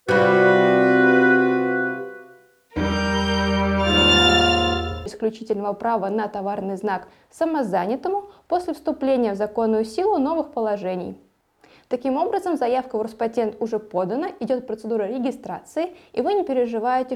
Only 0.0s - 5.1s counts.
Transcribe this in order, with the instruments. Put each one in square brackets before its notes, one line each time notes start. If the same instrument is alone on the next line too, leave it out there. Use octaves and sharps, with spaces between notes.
[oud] C3 G3 [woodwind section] F4 F#4 B4
[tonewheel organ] E2 [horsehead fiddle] G3 [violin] A#4 G6
[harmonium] D#2 G#2 F4 [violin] F6 A6